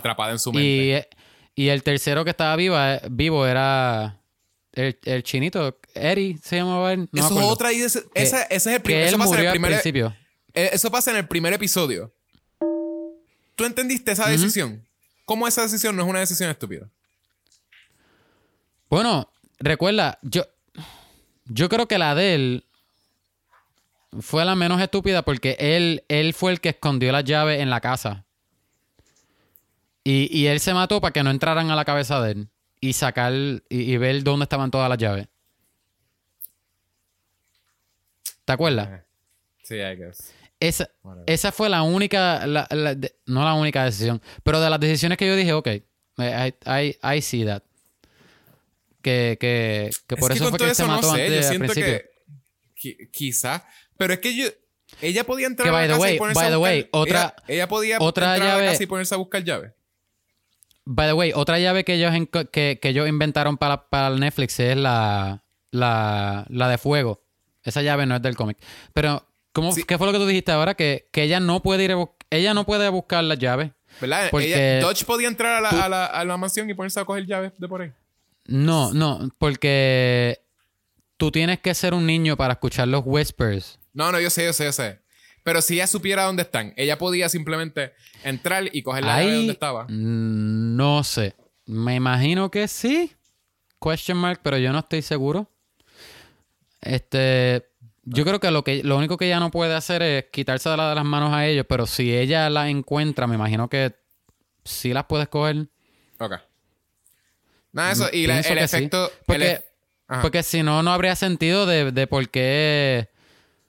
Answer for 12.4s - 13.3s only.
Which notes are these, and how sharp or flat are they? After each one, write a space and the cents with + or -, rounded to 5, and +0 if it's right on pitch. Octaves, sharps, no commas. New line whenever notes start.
E4 +5 D5 +40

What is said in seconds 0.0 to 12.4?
atrapada en su mente. Y, y el tercero que estaba viva, eh, vivo era el, el chinito. Eri se llamaba él. No eso es otra y ese, ese- ese es el Que primer. él Eso pasa en el al primer. principio. eh, Eso pasa en el primer episodio.